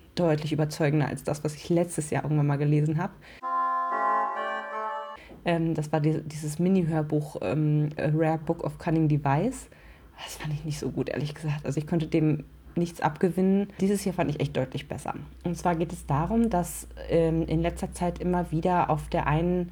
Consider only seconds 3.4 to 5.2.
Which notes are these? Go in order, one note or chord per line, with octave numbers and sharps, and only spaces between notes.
C4 F4
A3 C#4 F4 G4
A3 D5 G5
A3 A4
D5